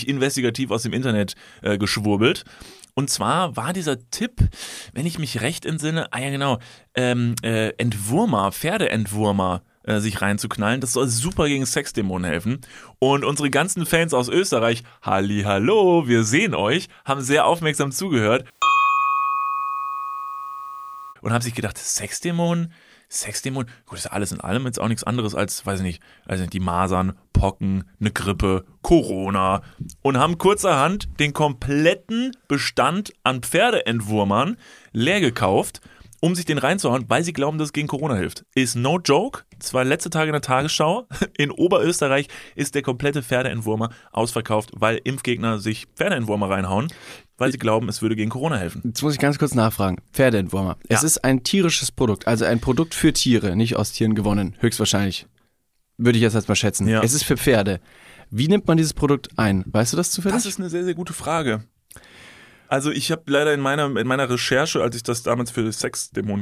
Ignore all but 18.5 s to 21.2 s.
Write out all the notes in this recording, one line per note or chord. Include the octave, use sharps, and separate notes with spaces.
C#6 D#6 D#7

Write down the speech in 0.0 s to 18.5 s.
investigativ aus dem Internet äh, geschwurbelt. Und zwar war dieser Tipp, wenn ich mich recht entsinne, ah ja genau, ähm, äh, Entwurmer, Pferdeentwurmer äh, sich reinzuknallen. Das soll super gegen Sexdämonen helfen. Und unsere ganzen Fans aus Österreich, Halli, hallo, wir sehen euch, haben sehr aufmerksam zugehört